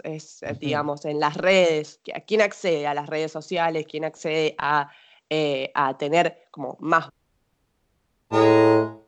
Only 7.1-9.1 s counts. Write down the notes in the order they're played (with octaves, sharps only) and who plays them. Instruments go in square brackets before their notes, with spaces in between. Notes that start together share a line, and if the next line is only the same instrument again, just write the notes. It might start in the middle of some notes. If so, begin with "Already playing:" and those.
[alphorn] A2 [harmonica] G#3 A#5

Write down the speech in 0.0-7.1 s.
es, eh, digamos, en las redes, ¿quién accede a las redes sociales? ¿Quién accede a, eh, tener como más